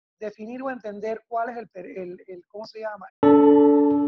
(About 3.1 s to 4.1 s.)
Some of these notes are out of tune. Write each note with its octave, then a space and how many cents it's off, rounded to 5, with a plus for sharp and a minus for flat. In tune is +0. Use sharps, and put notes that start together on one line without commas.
D4 -30 A4 +0 A5 +20